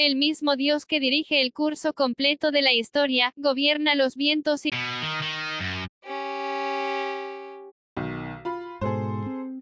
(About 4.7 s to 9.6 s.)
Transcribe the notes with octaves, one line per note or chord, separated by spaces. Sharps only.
B2
D#3
D#3
F#2
C#4 G4
B1 D#3
F4 B5
G#2 B2 G#4 A4 C5
C4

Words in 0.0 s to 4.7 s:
El mismo Dios que dirige el curso completo de la historia, gobierna los vientos y